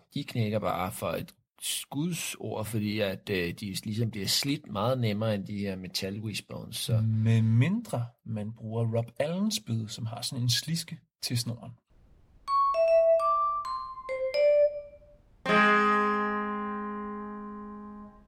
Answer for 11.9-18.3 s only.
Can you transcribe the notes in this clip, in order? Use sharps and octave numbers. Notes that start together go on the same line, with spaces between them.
C#6
E5
E5
D6
C6
C5
D5
G#3 C4